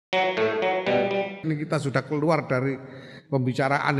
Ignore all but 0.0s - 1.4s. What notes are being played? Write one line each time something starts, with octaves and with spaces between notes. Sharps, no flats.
F#3
A2 A3
F#3
B2 G3
G3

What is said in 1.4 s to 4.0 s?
ini kita sudah keluar dari pembicaraan